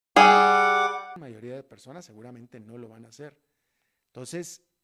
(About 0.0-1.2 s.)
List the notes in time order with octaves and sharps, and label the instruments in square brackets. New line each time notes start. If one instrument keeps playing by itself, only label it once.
[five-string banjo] G3 G#4 [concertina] F#5 D6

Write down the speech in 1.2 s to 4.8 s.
mayoría de personas seguramente no lo van a hacer. Entonces,